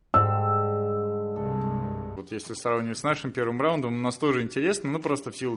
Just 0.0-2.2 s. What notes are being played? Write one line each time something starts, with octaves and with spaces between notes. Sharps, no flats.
G#2 D3 G3 G#3 E6
C2 G2 G#3 A4